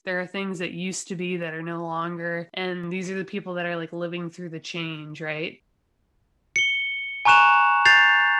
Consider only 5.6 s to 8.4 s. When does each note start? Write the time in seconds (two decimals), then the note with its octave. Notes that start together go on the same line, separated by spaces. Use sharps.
6.56 C#7 G7
7.25 G#5 A#5 C#6 F#6 E7 F7
7.85 G6 A6 C7 F7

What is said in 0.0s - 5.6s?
There are things that used to be that are no longer. And these are the people that are like living through the change, right?